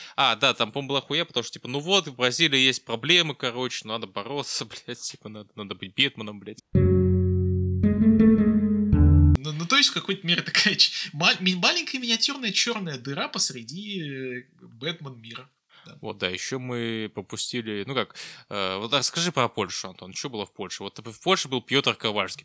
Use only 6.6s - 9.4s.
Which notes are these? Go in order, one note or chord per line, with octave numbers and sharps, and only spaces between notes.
F#2 C#3 F#3
G#3
A3
A3
G#3
E2 D3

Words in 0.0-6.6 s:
А, да, там, по-моему, была хуя, потому что, типа, ну вот, в Бразилии есть проблемы, короче, надо бороться, блядь, типа, надо, надо быть Бэтменом, блядь.